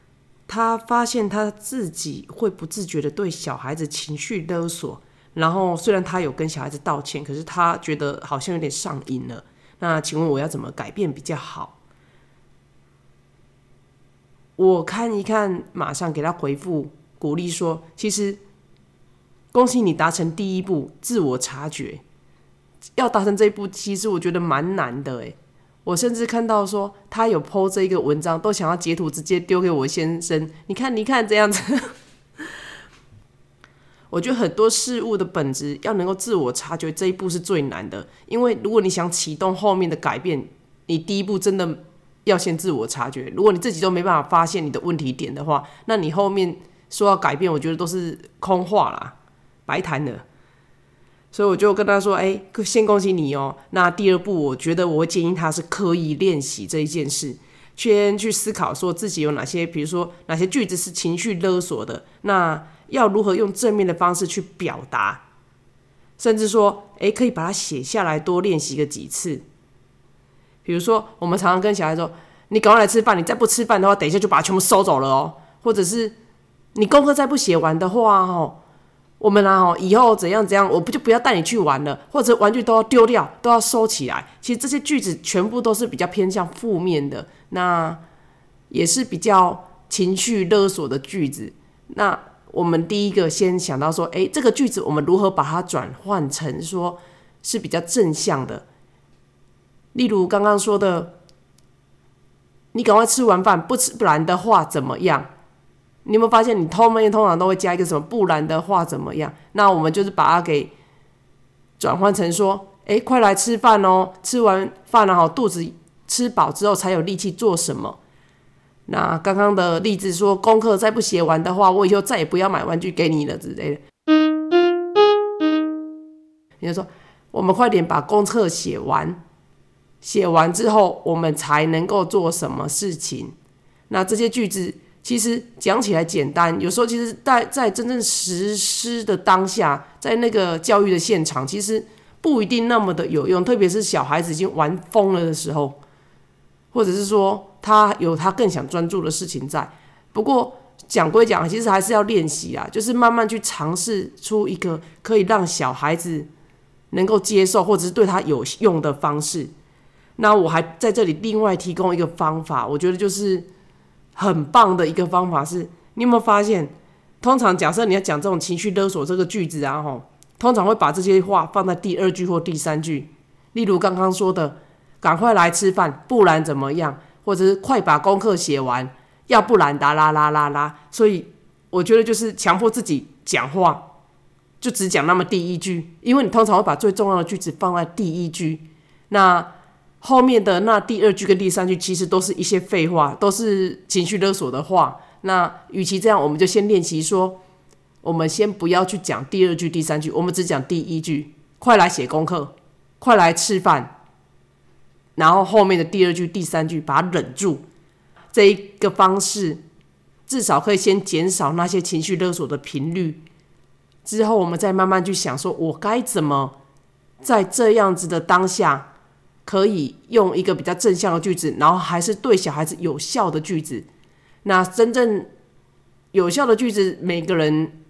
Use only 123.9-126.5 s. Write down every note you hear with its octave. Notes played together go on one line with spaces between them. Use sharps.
D#4
F4
G#4
D#4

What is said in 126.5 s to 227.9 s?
你就说，我们快点把功课写完，写完之后我们才能够做什么事情？那这些句子。其实讲起来简单，有时候其实，在在真正实施的当下，在那个教育的现场，其实不一定那么的有用。特别是小孩子已经玩疯了的时候，或者是说他有他更想专注的事情在。不过讲归讲，其实还是要练习啊，就是慢慢去尝试出一个可以让小孩子能够接受，或者是对他有用的方式。那我还在这里另外提供一个方法，我觉得就是。很棒的一个方法是，你有没有发现？通常假设你要讲这种情绪勒索这个句子啊，吼，通常会把这些话放在第二句或第三句。例如刚刚说的“赶快来吃饭，不然怎么样”，或者是“快把功课写完，要不然哒啦啦啦啦”。所以我觉得就是强迫自己讲话，就只讲那么第一句，因为你通常会把最重要的句子放在第一句。那后面的那第二句跟第三句其实都是一些废话，都是情绪勒索的话。那与其这样，我们就先练习说，我们先不要去讲第二句、第三句，我们只讲第一句：快来写功课，快来吃饭。然后后面的第二句、第三句把它忍住，这一个方式至少可以先减少那些情绪勒索的频率。之后我们再慢慢去想，说我该怎么在这样子的当下。可以用一个比较正向的句子，然后还是对小孩子有效的句子。那真正有效的句子，每个人